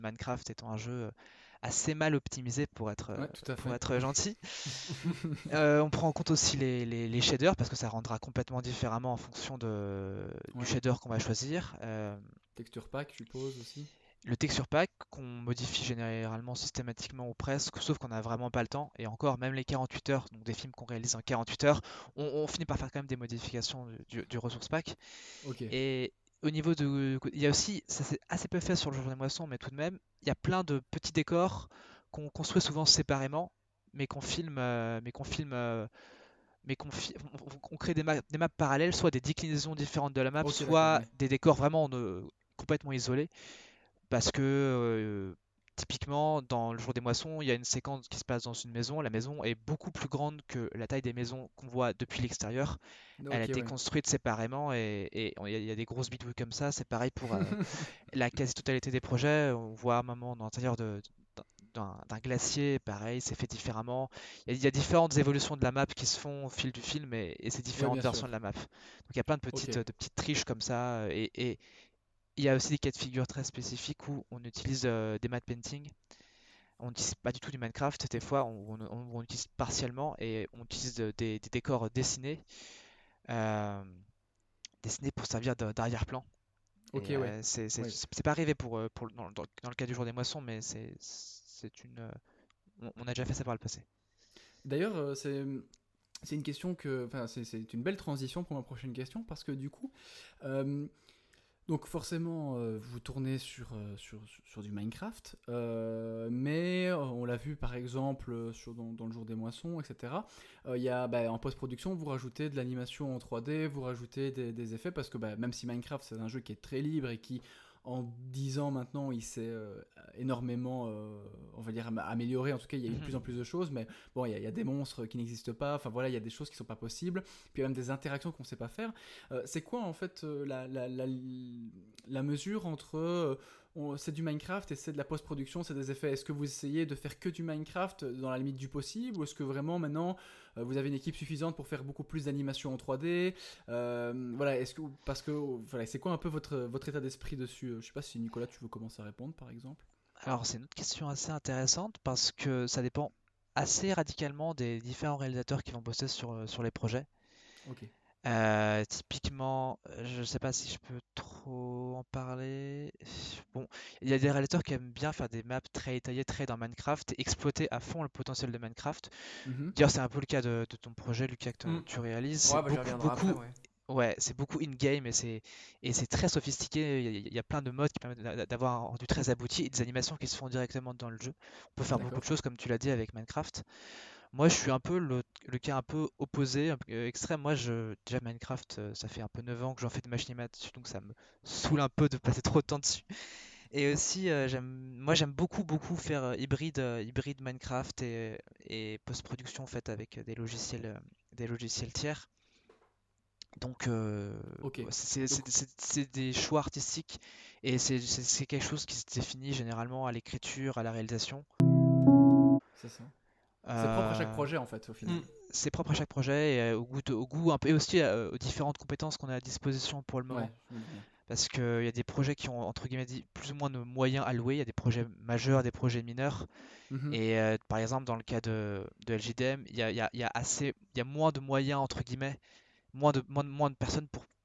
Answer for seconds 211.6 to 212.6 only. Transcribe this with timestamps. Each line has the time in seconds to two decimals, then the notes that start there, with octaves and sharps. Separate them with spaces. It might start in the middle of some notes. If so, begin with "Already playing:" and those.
Already playing: C3 E3 E4
212.07 C#4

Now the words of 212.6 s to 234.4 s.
C'est ça. C'est propre à chaque Euh, projet en fait au final. Mm. c'est propre à chaque projet et euh, au goût, de- au goût un peu, et aussi euh, aux différentes compétences qu'on a à disposition pour le moment. Ouais. Parce qu'il y a des projets qui ont entre guillemets plus ou moins de moyens alloués, il y a des projets majeurs, des projets mineurs. Mhm. Et euh, par exemple, dans le cas de, de LGDM, il y a, y a- y a assez, il y a moins de moyens entre guillemets, moins de, moins de, moins de personnes pour